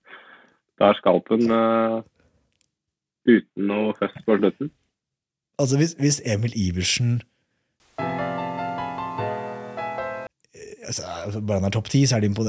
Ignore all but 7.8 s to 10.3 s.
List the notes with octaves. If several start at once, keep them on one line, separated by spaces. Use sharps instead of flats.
C3 F3 B3 E5 G#5
G#5
D5 F5
F5 A5
F5 A5
G#5 B5
A5 C6
B2 G#3 B3 F5 A5
E5 G#5
C5 E5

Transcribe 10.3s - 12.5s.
altså, altså, Bare han er topp ti, så er det